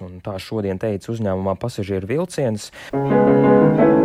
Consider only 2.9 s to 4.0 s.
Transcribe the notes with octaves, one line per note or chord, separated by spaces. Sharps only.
C#3
G#3 B3
C#3
G#3 B3
D#3
A3 C#4 E4 B4